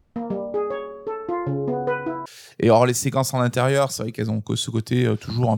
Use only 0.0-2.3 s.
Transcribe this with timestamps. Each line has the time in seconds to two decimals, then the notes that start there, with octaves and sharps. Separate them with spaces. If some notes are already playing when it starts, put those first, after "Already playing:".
0.16 A#3
0.30 G3
0.54 G#4
0.70 C#5
1.07 A4
1.29 F4
1.47 C#3
1.68 B3
1.87 B4
2.06 E4